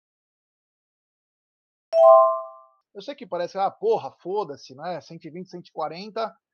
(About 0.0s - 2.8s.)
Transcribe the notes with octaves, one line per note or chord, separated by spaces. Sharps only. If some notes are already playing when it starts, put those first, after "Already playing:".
E5
G5
C6
D6